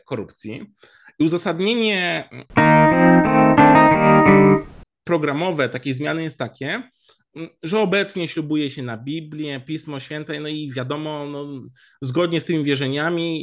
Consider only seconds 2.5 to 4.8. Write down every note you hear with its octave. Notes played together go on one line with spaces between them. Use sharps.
D#3 A#3 D#4
F3 C4
D#3 A3 C4
D#3 A3 C4 D4
D#4
D#3 G3 A#3
D3 G3